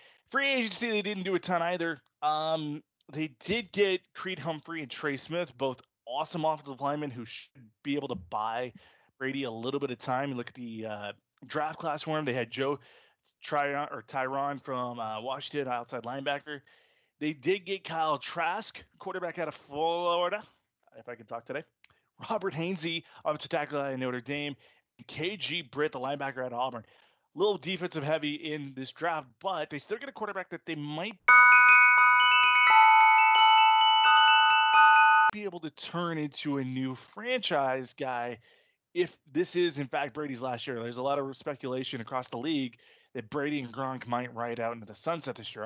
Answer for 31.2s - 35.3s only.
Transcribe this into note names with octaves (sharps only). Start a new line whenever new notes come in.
B5 D#6 F#6 C#7
D#7
D#7
C#7
B5 D#6 F#6
F#7
E7
D#7
C#7
A5 E6 B6
C#7
C#7
E7
A5 E6 F#7
E7
F#7
A5 D#6 F#6 E7
F#7
E7
E7
A5 D#6 F#6 D#7
D#7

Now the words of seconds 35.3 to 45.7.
be able to turn into a new franchise guy if this is in fact Brady's last year. There's a lot of speculation across the league that Brady and Gronk might ride out into the sunset this year.